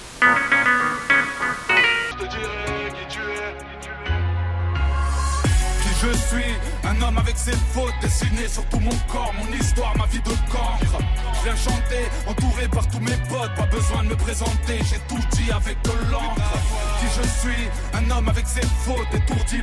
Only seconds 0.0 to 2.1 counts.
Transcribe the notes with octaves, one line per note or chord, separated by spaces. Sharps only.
A#2 F3 G#3 B3
C#4
A#2 F3 A#3 C#4
B3
D#3 A#3
C#3 G#3 B3 C#4
C#3 F3 B3
A#2 G#3 B3 F#4
B4
A#4